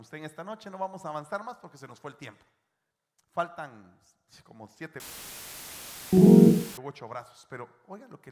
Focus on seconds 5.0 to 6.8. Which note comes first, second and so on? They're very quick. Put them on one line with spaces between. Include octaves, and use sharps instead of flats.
F#3 E3 G#3 A#3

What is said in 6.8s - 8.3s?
u ocho brazos, pero oiga lo que